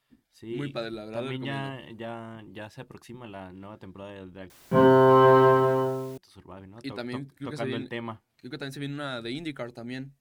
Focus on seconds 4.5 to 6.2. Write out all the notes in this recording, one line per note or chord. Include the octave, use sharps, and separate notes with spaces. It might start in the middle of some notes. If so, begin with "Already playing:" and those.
C3 C4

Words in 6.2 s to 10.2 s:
to Survive, ¿no? Y To- también to- creo que tocando el tema Creo que también se viene una de IndyCar también.